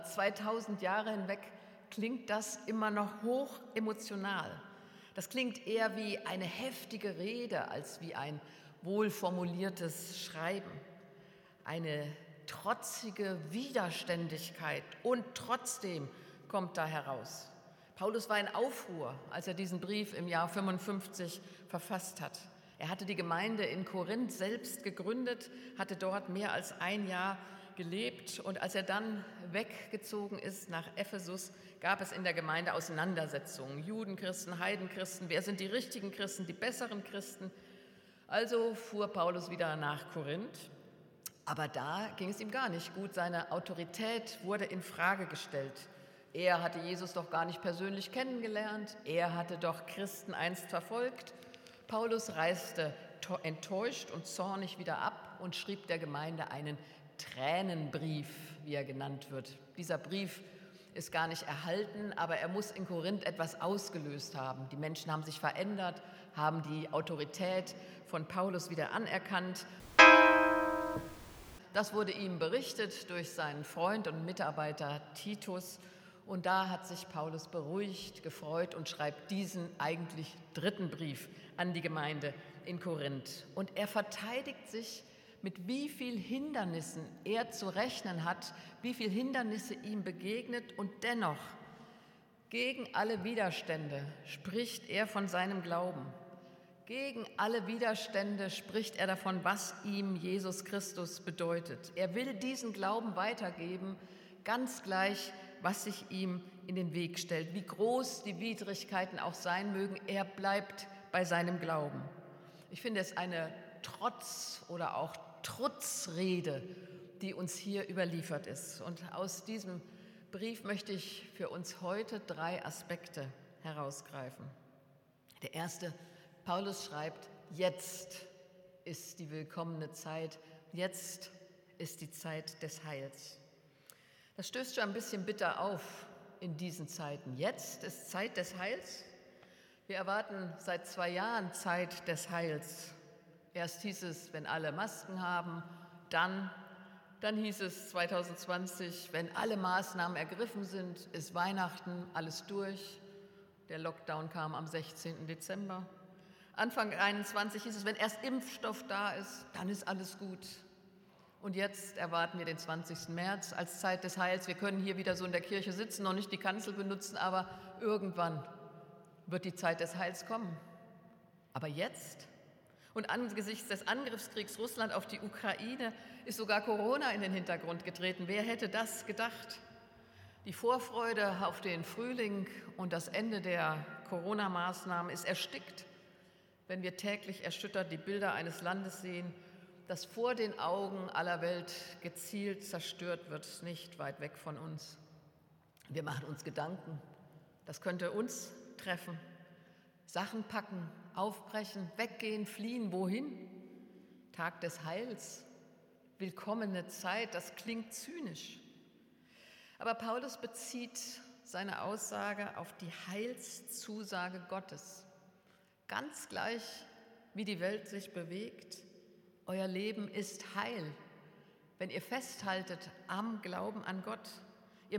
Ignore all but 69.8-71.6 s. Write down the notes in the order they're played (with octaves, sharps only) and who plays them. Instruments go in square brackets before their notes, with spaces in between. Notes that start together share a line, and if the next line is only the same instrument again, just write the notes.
[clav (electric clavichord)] D#4 E4 C5 G#5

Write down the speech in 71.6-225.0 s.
Das wurde ihm berichtet durch seinen Freund und Mitarbeiter Titus. Und da hat sich Paulus beruhigt, gefreut und schreibt diesen eigentlich dritten Brief an die Gemeinde in Korinth. Und er verteidigt sich, mit wie viel Hindernissen er zu rechnen hat, wie viel Hindernisse ihm begegnet und dennoch gegen alle Widerstände spricht er von seinem Glauben. Gegen alle Widerstände spricht er davon, was ihm Jesus Christus bedeutet. Er will diesen Glauben weitergeben, ganz gleich, was sich ihm in den Weg stellt, wie groß die Widrigkeiten auch sein mögen, er bleibt bei seinem Glauben. Ich finde es eine Trotz- oder auch Trutzrede, die uns hier überliefert ist. Und aus diesem Brief möchte ich für uns heute drei Aspekte herausgreifen. Der erste, Paulus schreibt, jetzt ist die willkommene Zeit, jetzt ist die Zeit des Heils. Das stößt schon ein bisschen bitter auf in diesen Zeiten. Jetzt ist Zeit des Heils. Wir erwarten seit zwei Jahren Zeit des Heils. Erst hieß es, wenn alle Masken haben, dann, dann hieß es 2020, wenn alle Maßnahmen ergriffen sind, ist Weihnachten, alles durch. Der Lockdown kam am 16. Dezember. Anfang 21 hieß es, wenn erst Impfstoff da ist, dann ist alles gut. Und jetzt erwarten wir den 20. März als Zeit des Heils. Wir können hier wieder so in der Kirche sitzen, noch nicht die Kanzel benutzen, aber irgendwann wird die Zeit des Heils kommen. Aber jetzt? Und angesichts des Angriffskriegs Russland auf die Ukraine ist sogar Corona in den Hintergrund getreten. Wer hätte das gedacht? Die Vorfreude auf den Frühling und das Ende der Corona-Maßnahmen ist erstickt, wenn wir täglich erschüttert die Bilder eines Landes sehen, das vor den Augen aller Welt gezielt zerstört wird, nicht weit weg von uns. Wir machen uns Gedanken, das könnte uns treffen. Sachen packen, aufbrechen, weggehen, fliehen, wohin? Tag des Heils, willkommene Zeit, das klingt zynisch. Aber Paulus bezieht seine Aussage auf die Heilszusage Gottes. Ganz gleich, wie die Welt sich bewegt, euer Leben ist heil, wenn ihr festhaltet am Glauben an Gott. Ihr